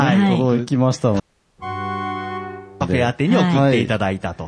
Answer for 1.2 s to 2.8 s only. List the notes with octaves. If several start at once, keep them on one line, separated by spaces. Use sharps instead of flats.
G2 F#4 F#5 C6 C#6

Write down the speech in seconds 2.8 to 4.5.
カフェ宛てに送っていただいたと。